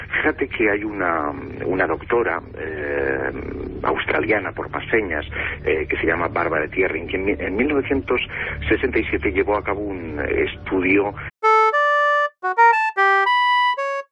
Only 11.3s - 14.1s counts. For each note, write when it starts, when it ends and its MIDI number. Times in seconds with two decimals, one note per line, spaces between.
11.43 11.69 69
11.73 12.26 74
12.43 12.52 66
12.57 12.71 70
12.73 12.89 81
12.97 13.24 67
13.26 13.73 83
13.78 14.00 73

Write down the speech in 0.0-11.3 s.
fíjate que hay una, una doctora australiana por más señas, que se llama Bárbara Tierring, que en 1967 llevó a cabo un estudio